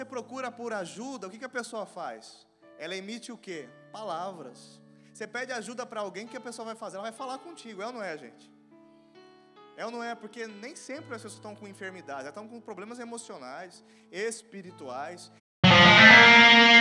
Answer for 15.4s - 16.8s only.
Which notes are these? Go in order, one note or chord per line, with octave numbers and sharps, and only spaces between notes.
F#3
F3
G#3
A3
A#3